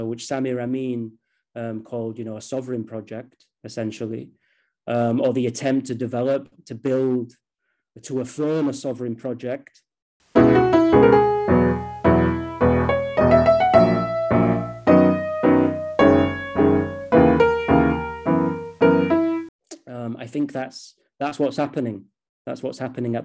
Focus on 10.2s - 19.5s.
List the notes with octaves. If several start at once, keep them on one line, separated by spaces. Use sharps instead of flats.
C#2 B2 G#3 B3 E4
F#4
E4
C#2 B2 G#3 B3 G#4
A#4
G#4
E2 B2 F#3 B3
E2 B2 F#3 B3 E4
E1 E2 B2 B4
C#5
E1 E2 B2 D#5
E5
E5
F#5
A#1 A#2 F#3 E5
A#1 A#2 F#3
F#2 D#3 F#3 B3 D#5
F#2 D#3 F#3 B3
F#1 F#2 D#3 G#3 C#5
F#1 F#2 D#3 G#3
D#2 C#3 E3 A#3 B4
A#4
D#2 C#3 E3 A#3
F#2 E3 B3
F#2 E3 B3 A#4
E4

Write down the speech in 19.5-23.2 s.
Um, I think that's that's what's happening. That's what's happening at